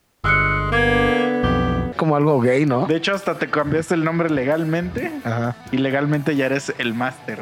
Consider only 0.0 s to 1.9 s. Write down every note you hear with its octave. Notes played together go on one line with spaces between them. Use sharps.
G1 G#3 E6 F#6 C#7
D3 A#3 B3 D6 G#6
B1 F2 G4